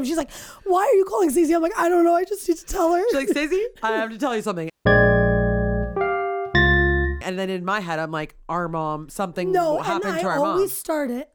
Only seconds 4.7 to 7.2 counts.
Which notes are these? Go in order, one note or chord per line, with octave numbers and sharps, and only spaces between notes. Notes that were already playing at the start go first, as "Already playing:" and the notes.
A#1 G#3 C5 D5 G5 G#6
G4 F5
C#2 F4 A6 A#6